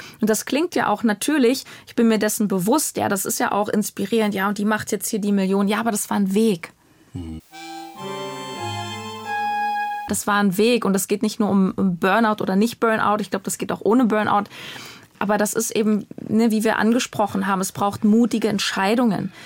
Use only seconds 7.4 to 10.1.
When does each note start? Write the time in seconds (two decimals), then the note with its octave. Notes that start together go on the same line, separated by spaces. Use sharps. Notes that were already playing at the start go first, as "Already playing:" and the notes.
7.53 E3 G5
7.98 C#3 G3 C4 A5 C6
8.56 G#2 F4 G#5
8.91 A3
9.26 G#5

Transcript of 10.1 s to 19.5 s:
Das war ein Weg und es geht nicht nur um Burnout oder nicht Burnout. Ich glaube, das geht auch ohne Burnout. Aber das ist eben, ne, wie wir angesprochen haben, es braucht mutige Entscheidungen.